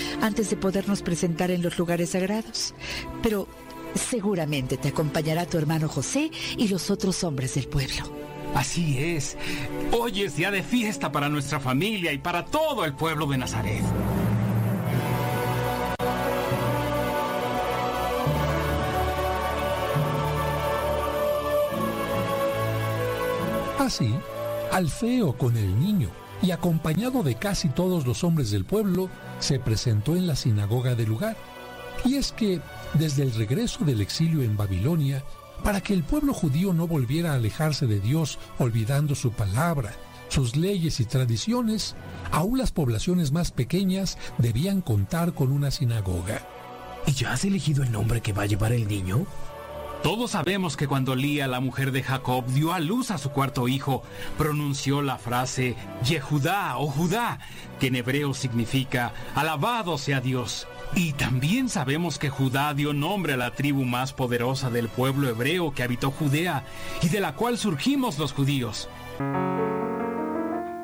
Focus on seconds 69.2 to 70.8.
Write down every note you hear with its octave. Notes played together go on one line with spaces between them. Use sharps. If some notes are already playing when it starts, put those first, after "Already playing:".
Already playing: C#3
F#3
A3
A#3
A#3
D#4
E4
F4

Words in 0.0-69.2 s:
antes de podernos presentar en los lugares sagrados. Pero seguramente te acompañará tu hermano José y los otros hombres del pueblo. Así es. Hoy es día de fiesta para nuestra familia y para todo el pueblo de Nazaret. Así, Alfeo con el niño y acompañado de casi todos los hombres del pueblo, se presentó en la sinagoga del lugar. Y es que, desde el regreso del exilio en Babilonia, para que el pueblo judío no volviera a alejarse de Dios olvidando su palabra, sus leyes y tradiciones, aún las poblaciones más pequeñas debían contar con una sinagoga. ¿Y ya has elegido el nombre que va a llevar el niño? Todos sabemos que cuando Lía, la mujer de Jacob, dio a luz a su cuarto hijo, pronunció la frase Yehudá o Judá, que en hebreo significa Alabado sea Dios. Y también sabemos que Judá dio nombre a la tribu más poderosa del pueblo hebreo que habitó Judea y de la cual surgimos los judíos.